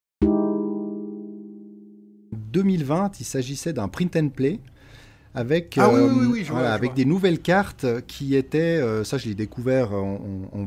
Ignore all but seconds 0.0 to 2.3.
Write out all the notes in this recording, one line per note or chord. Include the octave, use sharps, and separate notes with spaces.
G#3 D#4 E4 G4